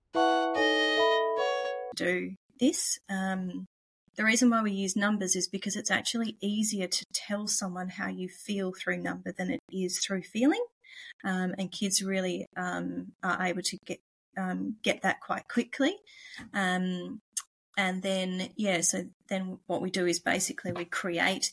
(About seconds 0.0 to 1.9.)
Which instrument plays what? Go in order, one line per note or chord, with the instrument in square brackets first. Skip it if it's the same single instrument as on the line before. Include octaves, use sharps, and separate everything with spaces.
[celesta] E4 B4 E5 A5 C#6 [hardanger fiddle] F#5
[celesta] D#4 A4 C#5 G#5 [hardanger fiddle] D#5
[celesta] A4 E5 B5
[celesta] B4 F#5 C#6 [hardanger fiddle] C#5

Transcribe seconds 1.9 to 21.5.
do this. Um, the reason why we use numbers is because it's actually easier to tell someone how you feel through number than it is through feeling. Um, and kids really um, are able to get um, get that quite quickly. Um, and then, yeah, so then what we do is basically we create